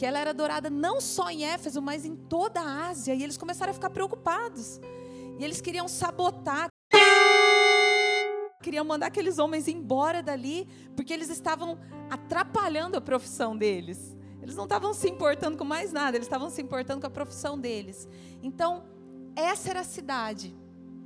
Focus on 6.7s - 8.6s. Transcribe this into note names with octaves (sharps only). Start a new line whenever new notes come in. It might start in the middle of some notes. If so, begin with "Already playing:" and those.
G4 G#4 F#5 C7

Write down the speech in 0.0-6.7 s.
ela era adorada não só em Éfeso, mas em toda a Ásia. E eles começaram a ficar preocupados. E eles queriam sabotar,